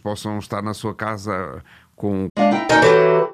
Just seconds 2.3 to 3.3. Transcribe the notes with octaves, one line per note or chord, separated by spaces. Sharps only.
G#3 D4 F5
D#4 E4 G5
D#2 D#4 F#4 A#4 G5 G#5
E3 F#3 F#4 G4 A4